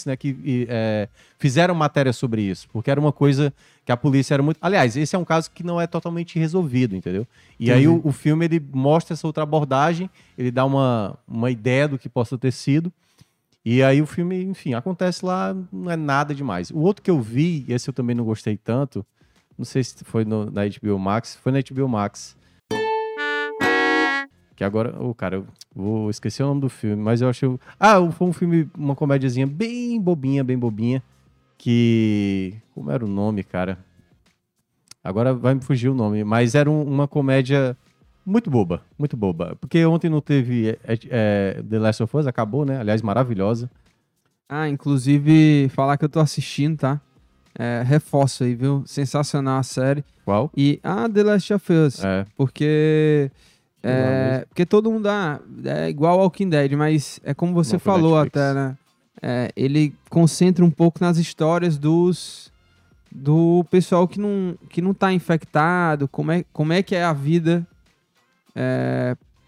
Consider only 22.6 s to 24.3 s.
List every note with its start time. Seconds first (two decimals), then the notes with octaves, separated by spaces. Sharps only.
22.71 A4 A5
23.18 D4
23.61 C#4 D#4 F#4 A#4